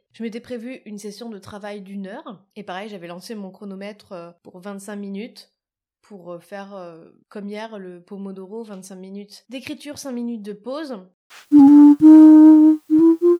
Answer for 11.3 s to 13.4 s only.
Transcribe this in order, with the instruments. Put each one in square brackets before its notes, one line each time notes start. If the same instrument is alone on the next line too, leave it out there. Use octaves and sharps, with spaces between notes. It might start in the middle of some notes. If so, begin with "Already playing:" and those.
[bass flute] D4
C#4
D4
D#4
D#4
E4
F4